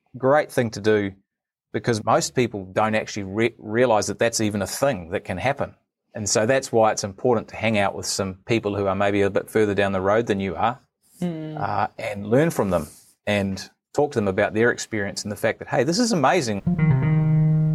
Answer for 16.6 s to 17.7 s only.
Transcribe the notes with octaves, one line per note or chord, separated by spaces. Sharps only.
F3
D#3
C3
D#3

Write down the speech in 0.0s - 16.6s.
great thing to do because most people don't actually re- realize that that's even a thing that can happen. And so that's why it's important to hang out with some people who are maybe a bit further down the road than you are mm. uh, and learn from them and talk to them about their experience and the fact that, hey, this is amazing.